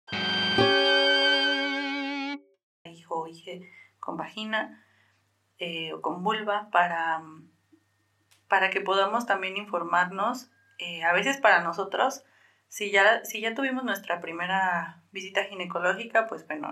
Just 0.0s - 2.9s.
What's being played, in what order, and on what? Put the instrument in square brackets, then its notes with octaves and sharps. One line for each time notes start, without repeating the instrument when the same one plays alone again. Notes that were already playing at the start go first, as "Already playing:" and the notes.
[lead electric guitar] G#2 F#3 [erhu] G6
[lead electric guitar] C#4 [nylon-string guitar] G4 C#5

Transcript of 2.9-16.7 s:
hijo o hija con vagina eh, o con vulva para, para que podamos también informarnos, eh, a veces para nosotros, si ya, si ya tuvimos nuestra primera visita ginecológica, pues bueno,